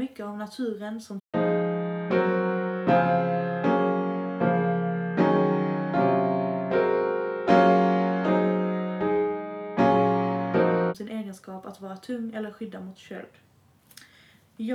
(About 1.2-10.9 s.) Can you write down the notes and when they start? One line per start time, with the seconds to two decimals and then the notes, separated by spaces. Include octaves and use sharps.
1.34 F3 G#3 D#4
2.10 F#3 C4 F#4 A#4
2.87 C#3 F3 C4 F4 G#4
3.63 F#3 A#3 C#4 G#4
4.40 C#3 F3 A#3
5.17 D#3 F#3 C#4 G#4
5.94 C3 F#3 C#4 F4
6.70 G#3 C4 F#4 A#4
7.47 F#3 A#3 C#4 F4 G#4
8.24 F#3 C4 D#4 G#4
9.01 G#3 D#4 G#4
9.77 A#2 F#3 C#4 F4 G#4
10.54 F3 C4 D#4 F#4 A#4